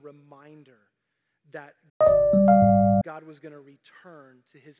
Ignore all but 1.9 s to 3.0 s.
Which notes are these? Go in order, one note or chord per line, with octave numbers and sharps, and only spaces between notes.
D#5
G#1 D5
G3
F5
G#2